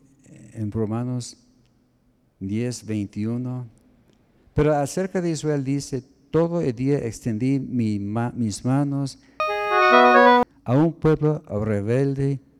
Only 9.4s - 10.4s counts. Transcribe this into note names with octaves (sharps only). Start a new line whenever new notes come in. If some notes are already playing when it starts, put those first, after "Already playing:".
Already playing: D#5
G#4
F#4
F#5
B3 E5
D#5
B3 C#5
B4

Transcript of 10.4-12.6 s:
a un pueblo rebelde